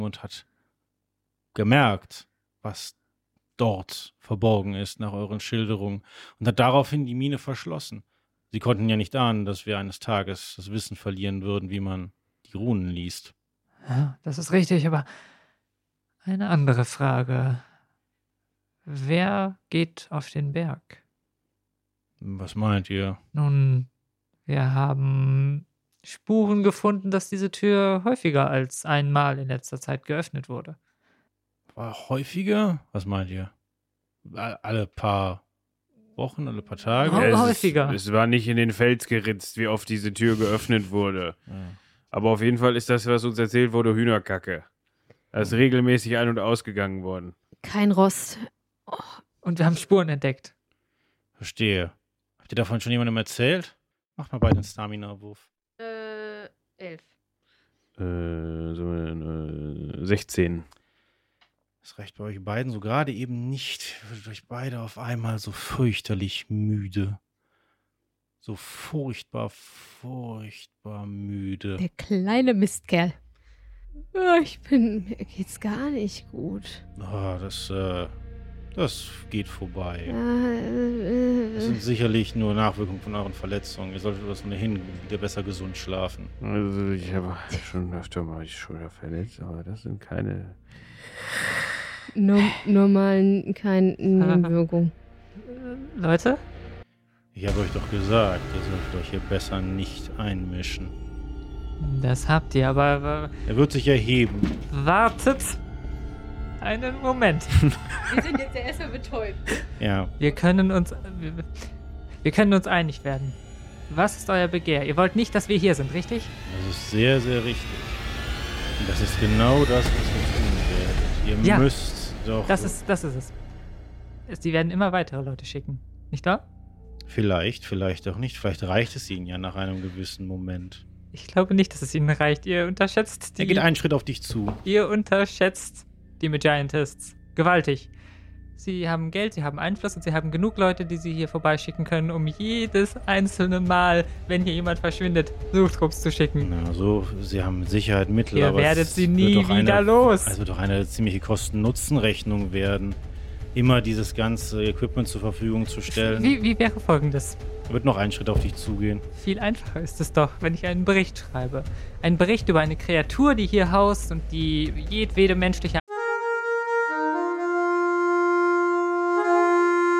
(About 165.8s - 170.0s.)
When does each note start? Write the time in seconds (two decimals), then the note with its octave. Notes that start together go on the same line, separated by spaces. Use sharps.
165.90 G#4
165.97 A#4
166.20 A#4
166.43 A#4
166.66 A#4
166.90 D#4
167.13 F4
167.36 F4
169.17 G#4
169.22 F4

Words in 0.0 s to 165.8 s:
und hat gemerkt, was dort verborgen ist nach euren Schilderungen und hat daraufhin die Mine verschlossen. Sie konnten ja nicht ahnen, dass wir eines Tages das Wissen verlieren würden, wie man die Runen liest. Ja, das ist richtig, aber eine andere Frage. Wer geht auf den Berg? Was meint ihr? Nun, wir haben Spuren gefunden, dass diese Tür häufiger als einmal in letzter Zeit geöffnet wurde. War häufiger? Was meint ihr? Alle paar Wochen, alle paar Tage? Oh, es, ist- häufiger. Es war nicht in den Fels geritzt, wie oft diese Tür geöffnet wurde. Ja. Aber auf jeden Fall ist das, was uns erzählt wurde, Hühnerkacke. Da ist regelmäßig ein- und ausgegangen worden. Kein Rost. Und wir haben Spuren entdeckt. Verstehe. Habt ihr davon schon jemandem erzählt? Macht mal beide einen Stamina-Wurf. Äh, elf. Äh, so, äh, 16. Das reicht bei euch beiden so gerade eben nicht. Ihr Würdet euch beide auf einmal so fürchterlich müde. so furchtbar, furchtbar müde. Der kleine Mistkerl. Oh, ich bin. Mir geht's gar nicht gut. Ah, das, äh, das geht vorbei. Äh, Das äh, sind sicherlich nur Nachwirkungen von euren Verletzungen. Ihr solltet das ohnehin wieder besser gesund schlafen. Also ich habe schon öfter mal die Schulter verletzt, aber das sind keine. Nur, nur mal keine Nebenwirkung. Leute? Ich habe euch doch gesagt, ihr solltet euch hier besser nicht einmischen. Das habt ihr, aber Er wird sich erheben. wartet einen Moment. Wir sind jetzt ja erstmal betäubt. Ja, Wir können uns. Wir, wir können uns einig werden. Was ist euer Begehr? Ihr wollt nicht, dass wir hier sind, richtig? das ist sehr, sehr richtig. Und das ist genau das, was wir tun werden. Ihr Ja. müsst doch. Das ist, das ist es. Die werden immer weitere Leute schicken. Nicht wahr? Vielleicht, vielleicht auch nicht. Vielleicht reicht es ihnen ja nach einem gewissen Moment. Ich glaube nicht, dass es ihnen reicht. Ihr unterschätzt die. Er geht einen Schritt auf dich zu. Ihr unterschätzt die Giantists. Gewaltig. Sie haben Geld, sie haben Einfluss und sie haben genug Leute, die sie hier vorbeischicken können, um jedes einzelne Mal, wenn hier jemand verschwindet, Suchtrupps zu schicken. Na, so, sie haben mit Sicherheit Mittel, Ihr aber werdet es sie nie wieder eine, los. Es wird doch eine ziemliche Kosten-Nutzen-Rechnung werden, immer dieses ganze Equipment zur Verfügung zu stellen. Wie, wie wäre folgendes? Wird noch einen Schritt auf dich zugehen. Viel einfacher ist es doch, wenn ich einen Bericht schreibe. Einen Bericht über eine Kreatur, die hier haust und die jedwede menschliche